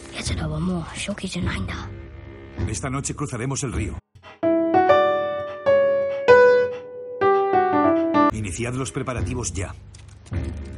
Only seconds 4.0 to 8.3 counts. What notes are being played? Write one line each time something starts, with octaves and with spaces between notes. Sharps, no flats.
E4
F#4
D5
C#5
B4
G4
F#4
D4
E4
D4